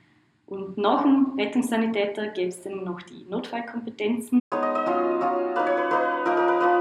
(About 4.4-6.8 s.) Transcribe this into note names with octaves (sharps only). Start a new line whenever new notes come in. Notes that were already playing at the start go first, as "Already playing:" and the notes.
G#3 B3 D#4 C#5
D#5
D#5
F#3 C#4 F4
F#3 C#4 F4
A#3 D#4 B4
C#5
B4
A#3 D#4 B4
F3 A#3 D#4 A#4
A#4
B4
F3 A#3 D#4 B4